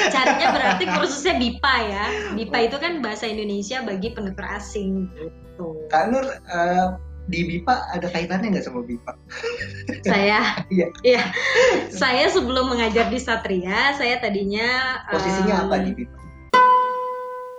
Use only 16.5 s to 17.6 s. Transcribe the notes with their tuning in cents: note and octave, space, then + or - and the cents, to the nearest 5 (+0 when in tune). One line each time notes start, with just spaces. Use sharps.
B4 +30